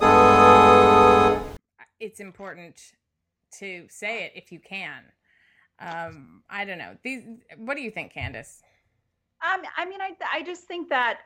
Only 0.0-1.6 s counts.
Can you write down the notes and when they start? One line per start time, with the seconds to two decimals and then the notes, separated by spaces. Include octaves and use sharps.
0.01 G2 G#3 B3 G#4 A4 D#6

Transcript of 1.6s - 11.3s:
it's important to say it if you can. Um, I don't know. These, what do you think, Candace? Um, I mean, I I just think that